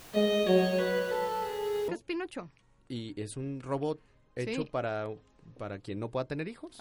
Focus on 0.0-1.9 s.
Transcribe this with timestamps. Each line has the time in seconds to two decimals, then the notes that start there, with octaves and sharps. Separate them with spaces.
0.14 G#3 D#5
0.47 F#3 C#5
0.79 B4
1.11 A4
1.42 G#4